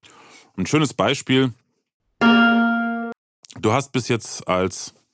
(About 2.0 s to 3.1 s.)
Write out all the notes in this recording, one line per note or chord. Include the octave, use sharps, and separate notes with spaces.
A#3 A#4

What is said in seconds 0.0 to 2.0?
Ein schönes Beispiel.